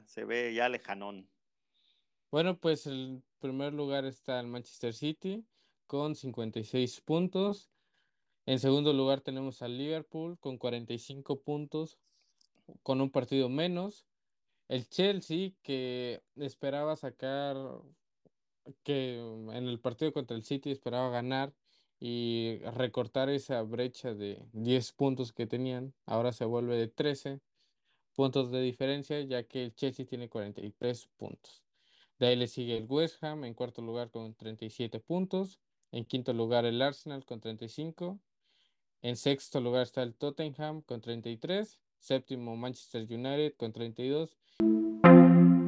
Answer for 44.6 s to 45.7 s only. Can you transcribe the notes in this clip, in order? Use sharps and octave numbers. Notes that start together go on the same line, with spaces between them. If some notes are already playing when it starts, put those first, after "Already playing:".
Already playing: A3 E4
F3 C4 F4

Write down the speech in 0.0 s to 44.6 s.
se ve ya lejanón. Bueno, pues en primer lugar está el Manchester City con 56 puntos. En segundo lugar tenemos al Liverpool con 45 puntos, con un partido menos. El Chelsea que esperaba sacar, que en el partido contra el City esperaba ganar y recortar esa brecha de 10 puntos que tenían, ahora se vuelve de 13 puntos de diferencia, ya que el Chelsea tiene 43 puntos. De ahí le sigue el West Ham en cuarto lugar con 37 puntos. En quinto lugar el Arsenal con 35. En sexto lugar está el Tottenham con 33. Séptimo Manchester United con 32.